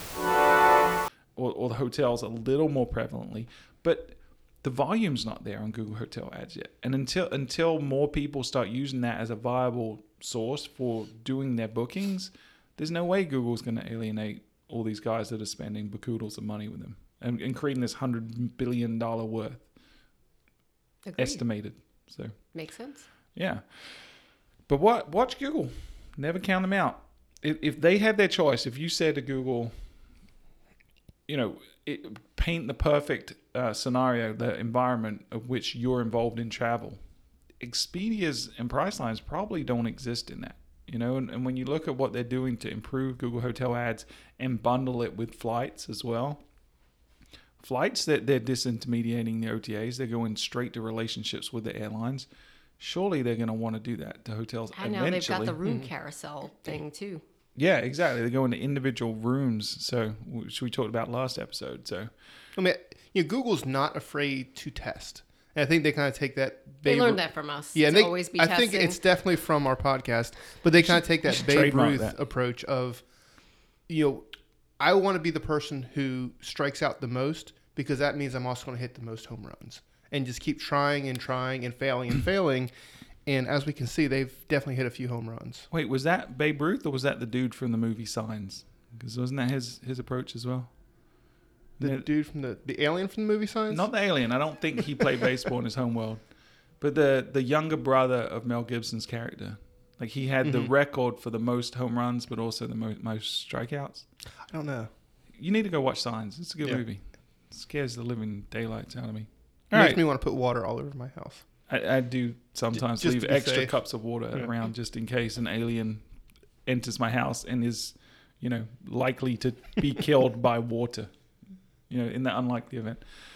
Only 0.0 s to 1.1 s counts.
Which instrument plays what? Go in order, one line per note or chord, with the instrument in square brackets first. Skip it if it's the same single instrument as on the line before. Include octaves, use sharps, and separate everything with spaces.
[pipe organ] F3 D4 F#4 A4 B4